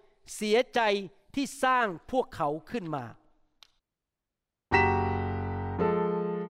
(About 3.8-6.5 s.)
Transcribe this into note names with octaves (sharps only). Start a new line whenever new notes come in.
F#1 F#4 G4 A#5 B6 E7
F3 G#3 A4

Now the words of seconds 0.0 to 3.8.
เสียใจที่สร้างพวกเขาขึ้นมา